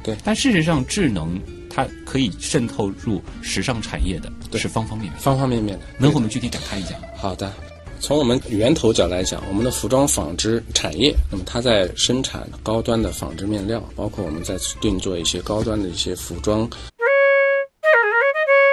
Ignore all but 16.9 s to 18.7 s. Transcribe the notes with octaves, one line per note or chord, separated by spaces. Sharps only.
A#4
C#5
D#5
A#4
G#4
A#4
C#5
D#5
C#5